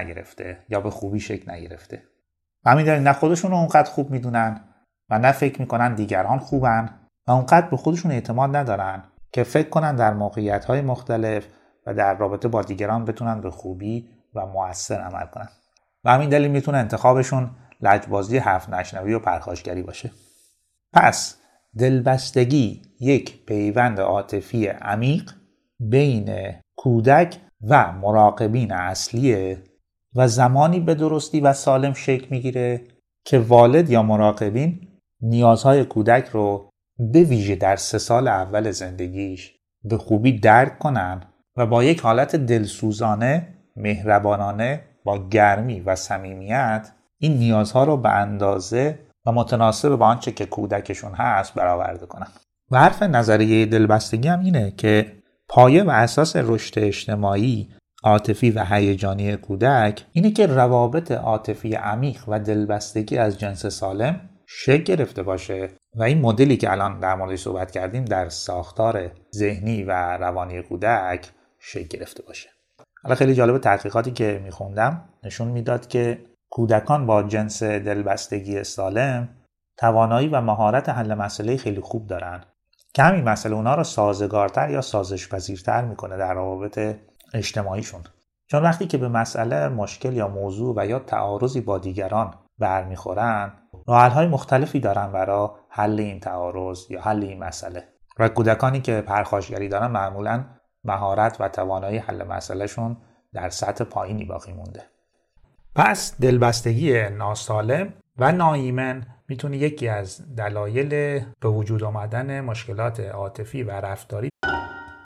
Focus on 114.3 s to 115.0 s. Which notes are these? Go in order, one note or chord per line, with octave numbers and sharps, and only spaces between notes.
F#6
F6
A#5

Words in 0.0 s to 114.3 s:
نگرفته یا به خوبی شکل نگرفته. همین نه خودشون رو اونقدر خوب می‌دونن و نه فکر می‌کنن دیگران خوبن. و اونقدر به خودشون اعتماد ندارن که فکر کنن در موقعیت های مختلف و در رابطه با دیگران بتونن به خوبی و موثر عمل کنن. و همین دلیل می‌تونه انتخابشون لجبازی حرف نشنوی و پرخاشگری باشه. پس دلبستگی یک پیوند عاطفی عمیق بین کودک و مراقبین اصلیه و زمانی به درستی و سالم شکل می‌گیره که والد یا مراقبین نیازهای کودک رو به ویژه در سه سال اول زندگیش به خوبی درک کنن و با یک حالت دلسوزانه مهربانانه با گرمی و صمیمیت این نیازها رو به اندازه و متناسب با آنچه که کودکشون هست برآورده کنن. و حرف نظریه دلبستگی هم اینه که پایه و اساس رشد اجتماعی عاطفی و هیجانی کودک اینه که روابط عاطفی عمیق و دلبستگی از جنس سالم شکل گرفته باشه. و این مدلی که الان در موردش صحبت کردیم در ساختار ذهنی و روانی کودک شکل گرفته باشه. حالا خیلی جالب تحقیقاتی که میخوندم نشون می‌داد که کودکان با جنس دلبستگی سالم توانایی و مهارت حل مسئله خیلی خوب دارن. که همین مسئله اونا رو سازگارتر یا سازش پذیرتر می‌کنه در روابط اجتماعیشون. چون وقتی که به مسئله مشکل یا موضوع و یا تعارضی با دیگران برمیخورن راه های مختلفی دارن برای حل این تعارض یا حل این مسئله. و کودکانی که پرخاشگری دارن معمولا مهارت و توانایی حل مسئلهشون در سطح پایینی باقی مونده. پس دلبستگی ناسالم و نایمن می‌تونه یکی از دلایل به وجود آمدن مشکلات عاطفی و رفتاری